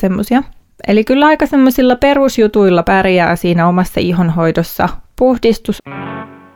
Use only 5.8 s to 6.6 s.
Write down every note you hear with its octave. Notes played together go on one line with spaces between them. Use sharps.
F#2 C#3 E3 G3 A3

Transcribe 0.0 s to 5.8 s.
semmosia. Eli kyllä aika semmoisilla perusjutuilla pärjää siinä omassa ihonhoidossa. Puhdistus